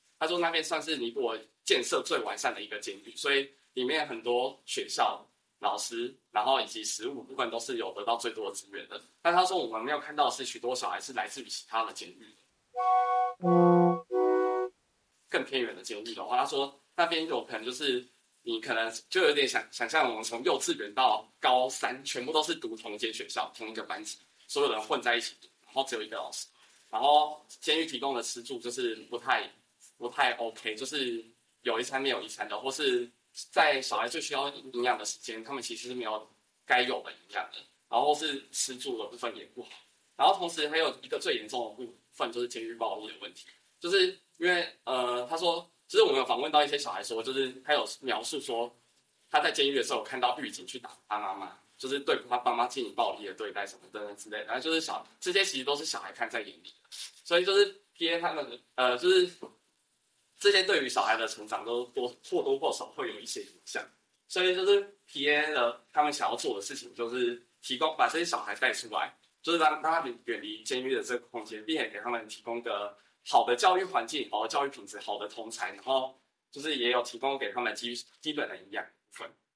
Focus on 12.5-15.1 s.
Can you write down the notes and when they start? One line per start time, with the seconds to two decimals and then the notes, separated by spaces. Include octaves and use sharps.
12.75 B4 F#5 C#6
13.43 F3 B4 F#5 C#6
14.10 D#4 F#4 B4